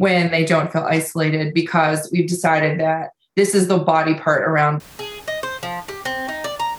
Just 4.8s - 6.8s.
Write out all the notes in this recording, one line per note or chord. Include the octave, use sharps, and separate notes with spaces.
G#4
D#5
C5
F3
G4
C4
D#4
D5
A#5